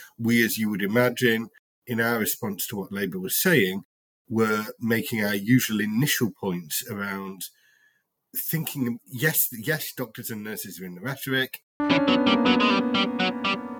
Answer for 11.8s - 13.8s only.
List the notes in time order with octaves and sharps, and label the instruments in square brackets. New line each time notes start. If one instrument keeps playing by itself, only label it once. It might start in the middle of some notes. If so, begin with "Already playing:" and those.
Already playing: [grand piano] D4
[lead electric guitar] E3 [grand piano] C#4
[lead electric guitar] F#3 [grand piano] B3
[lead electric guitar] G3 [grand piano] A#3
[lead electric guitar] F#3 [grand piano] B3
[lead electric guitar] G#3
G3
G3
F#3
G3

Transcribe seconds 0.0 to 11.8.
We, as you would imagine, in our response to what Labour was saying, were making our usual initial points around thinking, yes, yes, doctors and nurses are in the rhetoric,